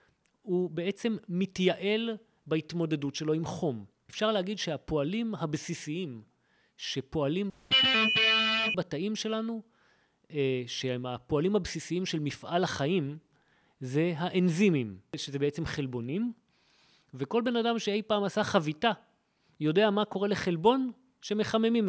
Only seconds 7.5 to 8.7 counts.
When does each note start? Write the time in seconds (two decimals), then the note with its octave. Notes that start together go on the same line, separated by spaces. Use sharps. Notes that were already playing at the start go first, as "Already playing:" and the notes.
7.72 C4 F#7
7.85 C4
7.94 A3 D#7
8.17 A3 D#7
8.39 F#7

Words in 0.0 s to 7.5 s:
הוא בעצם מתייעל בהתמודדות שלו עם חום. אפשר להגיד שהפועלים הבסיסיים שפועלים